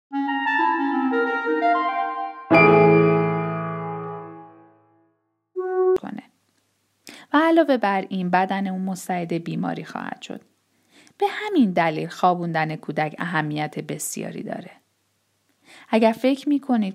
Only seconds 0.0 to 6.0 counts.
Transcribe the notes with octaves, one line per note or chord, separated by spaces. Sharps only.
C#4
A#5
A5
E4
C#4
C4
A#4
A#4
D#4
F5
C6
G5
A2 E3 G#4 D7
F#4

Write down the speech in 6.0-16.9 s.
کنه و علاوه بر این بدن اون مستعد بیماری خواهد شد به همین دلیل خوابوندن کودک اهمیت بسیاری داره اگر فکر می کنید